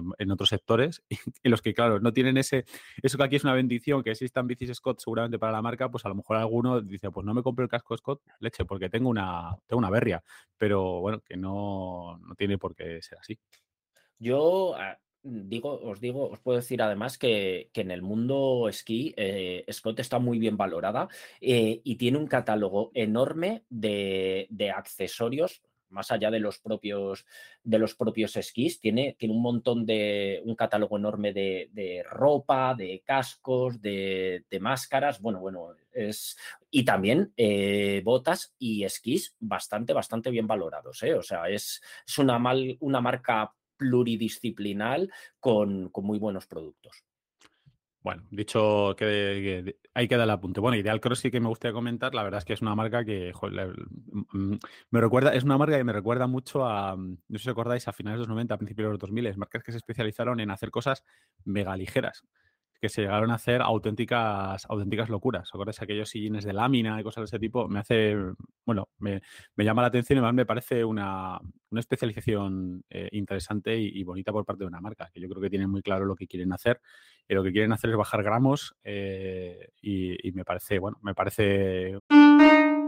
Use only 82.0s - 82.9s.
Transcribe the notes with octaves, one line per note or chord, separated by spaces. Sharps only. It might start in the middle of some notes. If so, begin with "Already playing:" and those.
D4
D#4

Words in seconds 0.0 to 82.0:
en otros sectores, en los que, claro, no tienen ese, eso que aquí es una bendición, que existan bicis Scott seguramente para la marca, pues a lo mejor alguno dice, pues no me compro el casco Scott, leche, porque tengo una, tengo una berria, pero bueno, que no, no tiene por qué ser así. Yo, ah, digo, os digo, os puedo decir además que, en el mundo esquí, eh, Scott está muy bien valorada eh, y tiene un catálogo enorme de, accesorios más allá de los propios de los propios esquís, tiene, tiene un montón de un catálogo enorme de, ropa, de cascos, de, máscaras, bueno, bueno, es y también eh, botas y esquís bastante, bastante bien valorados, o sea, es, es una, mal, una marca pluridisciplinal con, muy buenos productos. Bueno, dicho que, hay que dar el apunte. Bueno, Ideal Cross sí que me gustaría comentar. La verdad es que es una marca que mm, me recuerda, es una marca que me recuerda mucho a, no sé si acordáis, a finales de los 90, a principios de los 2000, marcas que se especializaron en hacer cosas mega ligeras que se llegaron a hacer auténticas, auténticas locuras. ¿Acordáis aquellos sillines de lámina y cosas de ese tipo? Me hace, bueno, me, llama la atención y además me parece una, especialización eh, interesante y, bonita por parte de una marca, que yo creo que tienen muy claro lo que quieren hacer. Y lo que quieren hacer es bajar gramos eh, y, me parece, bueno, me parece